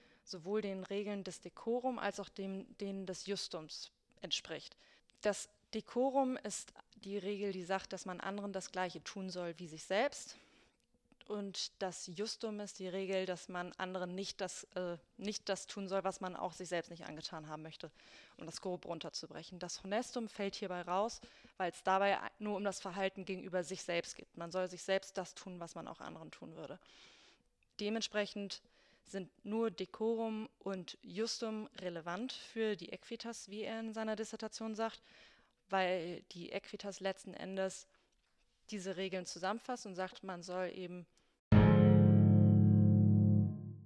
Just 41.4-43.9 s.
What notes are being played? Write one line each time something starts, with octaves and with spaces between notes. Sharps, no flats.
G#2 D3 F3